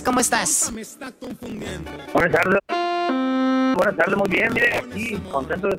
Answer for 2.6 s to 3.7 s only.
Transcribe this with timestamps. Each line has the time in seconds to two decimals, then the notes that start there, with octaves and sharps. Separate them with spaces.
2.70 F4
3.09 C4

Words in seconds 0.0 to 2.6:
¿cómo estás? Buenas tardes,